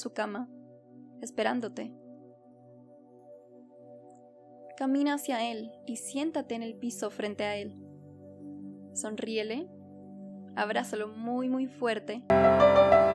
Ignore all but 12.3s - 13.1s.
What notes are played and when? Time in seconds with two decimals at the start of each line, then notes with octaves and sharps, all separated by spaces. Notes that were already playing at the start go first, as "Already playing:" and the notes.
Already playing: F2 C3 G3 E5
12.44 E5
12.60 D5
12.76 D5
12.92 E5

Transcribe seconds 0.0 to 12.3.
su cama, esperándote. Camina hacia él y siéntate en el piso frente a él. Sonríele, abrázalo muy muy fuerte